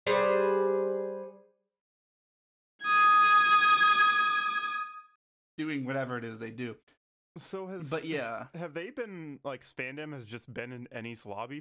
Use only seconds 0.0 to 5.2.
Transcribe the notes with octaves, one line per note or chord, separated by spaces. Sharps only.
G3 G#4 B4 C5
D#6 G#6